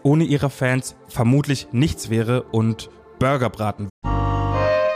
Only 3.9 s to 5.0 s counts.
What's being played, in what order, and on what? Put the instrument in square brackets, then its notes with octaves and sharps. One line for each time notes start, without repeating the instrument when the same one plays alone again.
[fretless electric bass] G1 [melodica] A#3 C#4 A#5
[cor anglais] C5 [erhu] D#5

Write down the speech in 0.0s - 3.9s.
ohne ihre Fans vermutlich nichts wäre und Burger braten